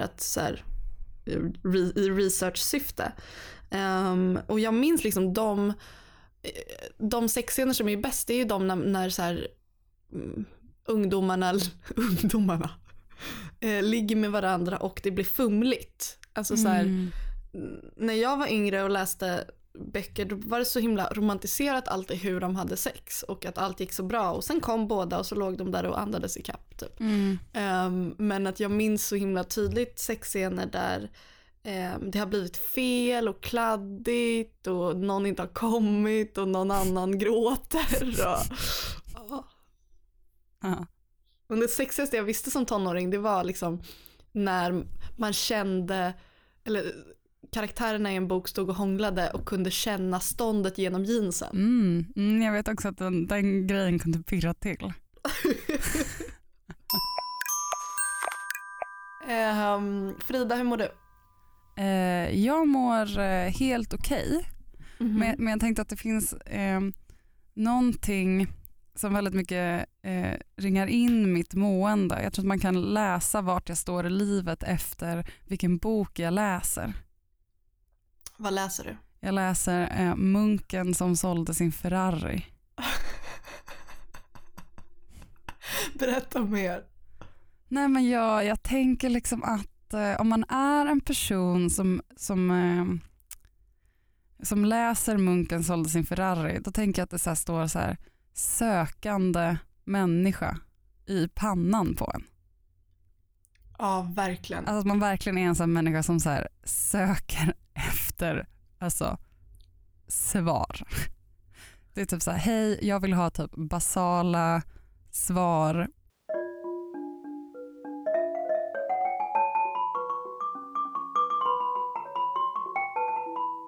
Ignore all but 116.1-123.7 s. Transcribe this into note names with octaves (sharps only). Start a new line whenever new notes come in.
D#5
F4 D5
F4
D4
D4
B4
D4
D#5
F4 E5
F5
C5 D#5
E5
C#5
F#5
F#5
C#5 G5
G#5
C#5 A5
A5
F#4
B5
B4 C#6
C#6
F#4
D6
C#4
D6
C#4
C#6
B4 D6
D6
C6
B4 B5
B5
F#4 B5
A#5
C#5
B5
F#4 C6
C#6
F#4
G5
B4 A5
A5
A#5
E4
B5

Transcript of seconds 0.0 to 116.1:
att så här, i research-syfte. Ehm, och jag minns liksom de, de sexscener som är bäst, det är ju de när, när så här, mm, ungdomarna, ungdomarna eh, ligger med varandra och det blir fumligt. Alltså så här, Mm. när jag var yngre och läste böcker då var det så himla romantiserat alltid hur de hade sex och att allt gick så bra och sen kom båda och så låg de där och andades i kapp typ. Mm. Ehm, men att jag minns så himla tydligt sexscener där ehm, det har blivit fel och kladdigt och någon inte har kommit och någon annan gråter. Och, Ja. Men det sexigaste jag visste som tonåring det var liksom när man kände, eller karaktärerna i en bok stod och hånglade och kunde känna ståndet genom jeansen. Mm. Mm, jag vet också att den, den grejen kunde pirra till. Ehm, Frida, hur mår du? Eh, jag mår eh, helt okej, Mhm. men, men jag tänkte att det finns eh, någonting som väldigt mycket eh, ringar in mitt mående. Jag tror att man kan läsa vart jag står i livet efter vilken bok jag läser. Vad läser du? Jag läser eh, Munken som sålde sin Ferrari. Berätta mer. Nej men jag, jag tänker liksom att eh, om man är en person som, som, eh, som läser Munken sålde sin Ferrari, då tänker jag att det så står så här sökande människa i pannan på en. Ja, verkligen. Alltså att man verkligen är en sån människa som så här söker efter alltså, svar. Det är typ så här, hej jag vill ha typ basala svar